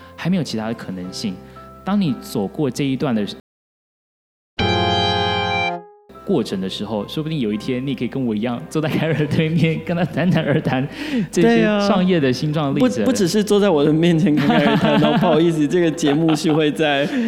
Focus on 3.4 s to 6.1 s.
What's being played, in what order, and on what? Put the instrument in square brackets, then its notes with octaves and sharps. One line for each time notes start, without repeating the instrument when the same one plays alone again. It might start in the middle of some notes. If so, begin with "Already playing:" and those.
[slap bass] F#2 A2 [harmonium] F3 F4 [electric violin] G#4 [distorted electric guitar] G5